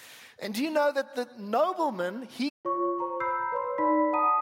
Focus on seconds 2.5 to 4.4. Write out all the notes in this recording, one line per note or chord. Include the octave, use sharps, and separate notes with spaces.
F4 C#5 C#6
C5 A#5 C#6
B5 E6 G6 C7
B4 C#5 C6
D#4 D5 B5 B6
F#5 A5 A#5 D#6 D#7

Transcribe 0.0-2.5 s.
And do you know that the nobleman, he